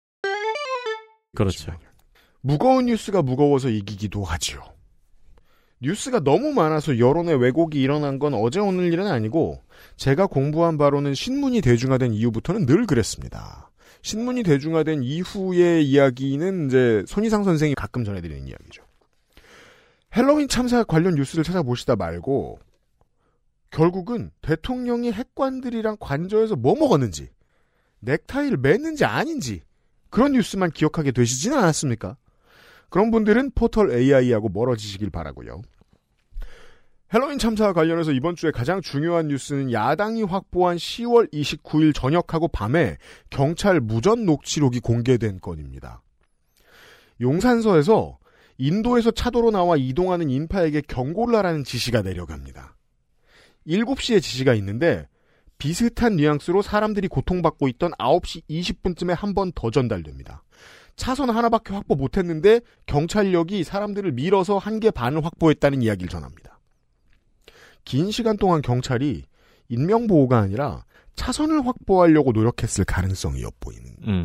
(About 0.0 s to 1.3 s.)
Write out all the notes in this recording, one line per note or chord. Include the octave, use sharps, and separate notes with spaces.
G4
G#4
A4
D5
C5
B4
A4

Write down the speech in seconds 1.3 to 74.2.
그렇죠. 무거운 뉴스가 무거워서 이기기도 하지요. 뉴스가 너무 많아서 여론의 왜곡이 일어난 건 어제 오늘 일은 아니고 제가 공부한 바로는 신문이 대중화된 이후부터는 늘 그랬습니다. 신문이 대중화된 이후의 이야기는 이제 손희상 선생이 가끔 전해드리는 이야기죠. 헬로윈 참사 관련 뉴스를 찾아보시다 말고 결국은 대통령이 핵관들이랑 관저에서 뭐 먹었는지 넥타이를 맸는지 아닌지 그런 뉴스만 기억하게 되시지는 않았습니까? 그런 분들은 포털 AI하고 멀어지시길 바라고요. 헬로윈 참사와 관련해서 이번 주에 가장 중요한 뉴스는 야당이 확보한 10월 29일 저녁하고 밤에 경찰 무전 녹취록이 공개된 건입니다. 용산서에서 인도에서 차도로 나와 이동하는 인파에게 경고를 하라는 지시가 내려갑니다. 7시에 지시가 있는데 비슷한 뉘앙스로 사람들이 고통받고 있던 9시 20분쯤에 한 번 더 전달됩니다. 차선 하나밖에 확보 못했는데 경찰력이 사람들을 밀어서 한 개 반을 확보했다는 이야기를 전합니다. 긴 시간 동안 경찰이 인명보호가 아니라 차선을 확보하려고 노력했을 가능성이 엿보이는 음.